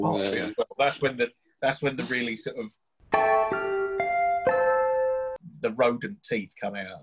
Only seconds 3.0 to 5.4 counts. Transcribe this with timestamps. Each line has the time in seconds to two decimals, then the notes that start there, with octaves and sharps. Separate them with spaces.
3.14 A4 E5 G5 A5 C#6
3.52 G4 F6
4.00 F5
4.47 C5 A5 E6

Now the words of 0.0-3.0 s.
part of it there. as well. That's when the that's when the really sort of